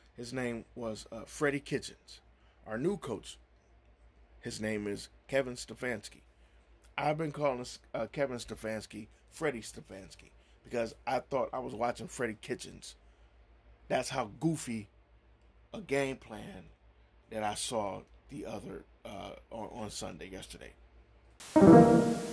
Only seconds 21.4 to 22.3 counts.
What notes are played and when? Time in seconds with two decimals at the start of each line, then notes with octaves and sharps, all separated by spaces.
21.56 D#4
21.62 G3
21.67 E3
21.73 A#3